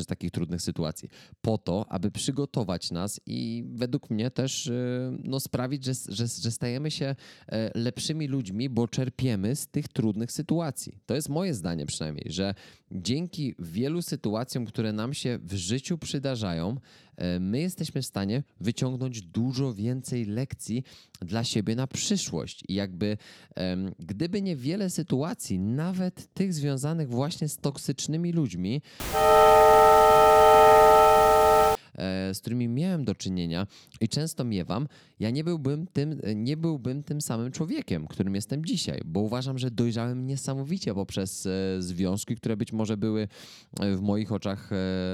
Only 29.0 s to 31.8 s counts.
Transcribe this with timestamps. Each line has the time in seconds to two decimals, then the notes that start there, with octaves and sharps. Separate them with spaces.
29.14 A4 D#5 G5